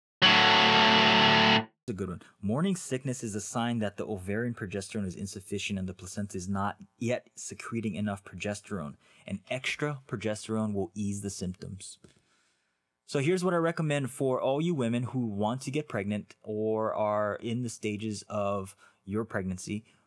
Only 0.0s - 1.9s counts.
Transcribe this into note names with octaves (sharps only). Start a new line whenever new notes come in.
A2 F#3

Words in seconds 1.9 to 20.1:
a good one. Morning sickness is a sign that the ovarian progesterone is insufficient and the placenta is not yet secreting enough progesterone. And extra progesterone will ease the symptoms. So here's what I recommend for all you women who want to get pregnant or are in the stages of your pregnancy.